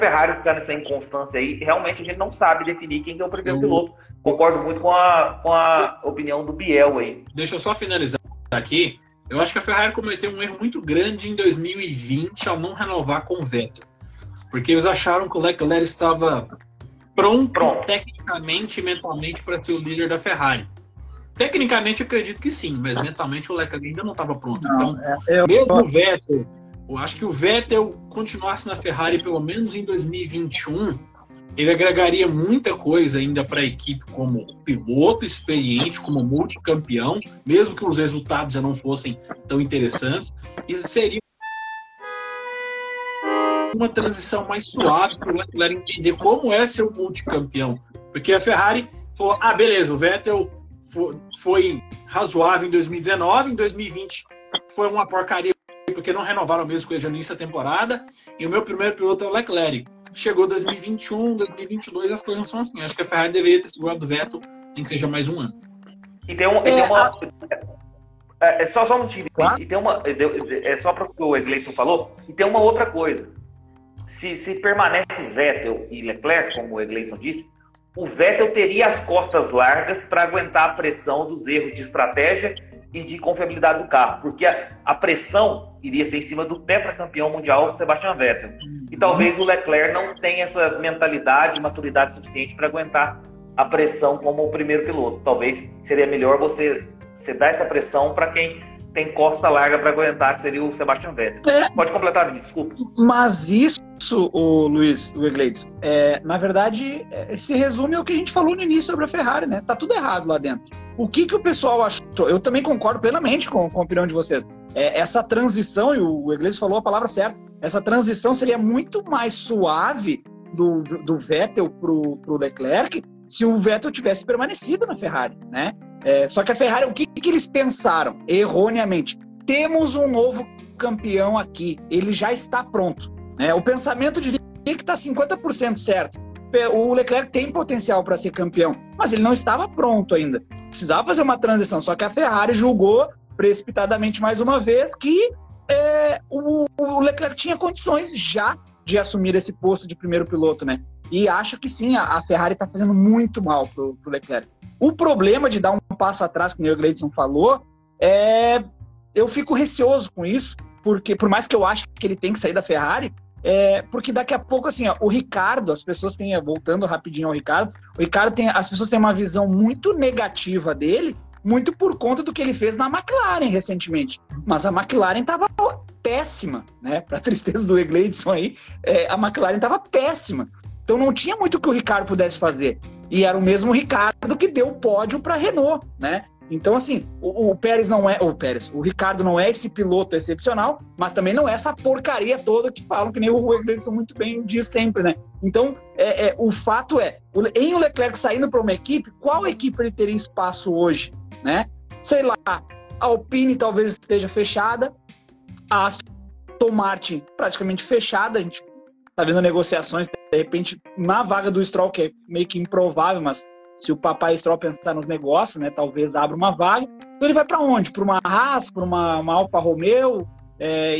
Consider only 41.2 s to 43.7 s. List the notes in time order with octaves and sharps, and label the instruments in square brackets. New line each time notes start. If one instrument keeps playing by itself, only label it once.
[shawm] A5
[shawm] G#4 [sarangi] B4
[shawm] B5
[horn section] D#4 G4 [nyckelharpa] G#4 C5